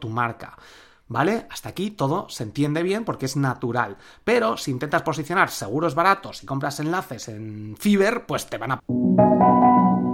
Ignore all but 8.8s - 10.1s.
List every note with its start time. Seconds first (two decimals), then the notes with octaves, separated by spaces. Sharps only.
8.89 B2
9.03 F#3
9.18 B2 D#5 G#5
9.33 F#3
9.41 F#5 B5
9.48 B3
9.62 B2 F#5 B5
9.77 F#3
9.92 B2